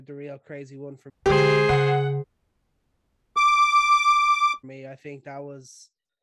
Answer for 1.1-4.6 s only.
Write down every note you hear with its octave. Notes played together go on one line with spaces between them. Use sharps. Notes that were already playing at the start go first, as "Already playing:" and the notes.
D3 G#3 G4 G#4 C5
C#3 F#5
D6